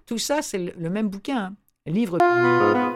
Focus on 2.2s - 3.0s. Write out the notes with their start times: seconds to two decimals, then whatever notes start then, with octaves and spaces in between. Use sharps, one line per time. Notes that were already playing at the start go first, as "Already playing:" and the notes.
Already playing: F4
2.28 B2
2.43 B3
2.59 G#2
2.74 B3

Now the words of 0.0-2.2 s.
tout ça c'est le, même bouquin, hein. livre